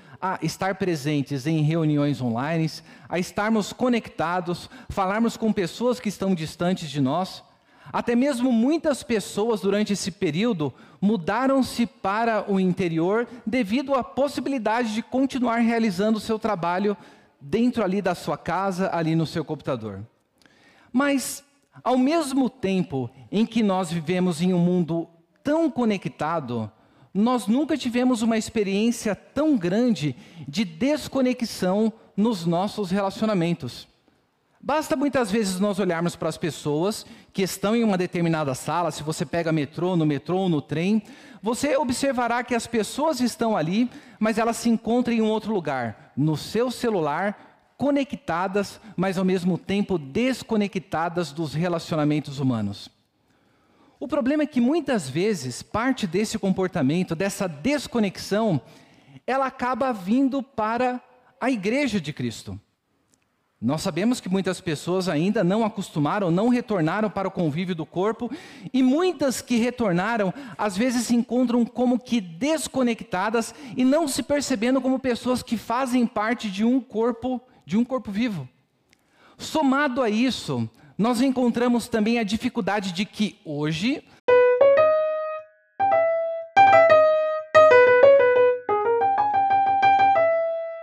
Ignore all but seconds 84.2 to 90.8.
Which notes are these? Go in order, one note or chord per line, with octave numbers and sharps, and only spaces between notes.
B4
C#5
D#5
G5
E5
G5
G5
E5
D#5
D#5
B4
B4
C#5
B4
B4
G#4
A#4
G5
G#5
G5
G5
G5
G5
G5
E5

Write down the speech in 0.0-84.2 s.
a estar presentes em reuniões online, a estarmos conectados, falarmos com pessoas que estão distantes de nós. Até mesmo muitas pessoas durante esse período mudaram-se para o interior devido à possibilidade de continuar realizando o seu trabalho dentro ali da sua casa, ali no seu computador. Mas, ao mesmo tempo em que nós vivemos em um mundo tão conectado, nós nunca tivemos uma experiência tão grande de desconexão nos nossos relacionamentos. Basta muitas vezes nós olharmos para as pessoas que estão em uma determinada sala, se você pega metrô, no metrô ou no trem, você observará que as pessoas estão ali, mas elas se encontram em um outro lugar, no seu celular, conectadas, mas ao mesmo tempo desconectadas dos relacionamentos humanos. O problema é que muitas vezes parte desse comportamento, dessa desconexão, ela acaba vindo para a igreja de Cristo. Nós sabemos que muitas pessoas ainda não acostumaram, não retornaram para o convívio do corpo, e muitas que retornaram, às vezes se encontram como que desconectadas e não se percebendo como pessoas que fazem parte de um corpo, de um corpo vivo. Somado a isso, nós encontramos também a dificuldade de que hoje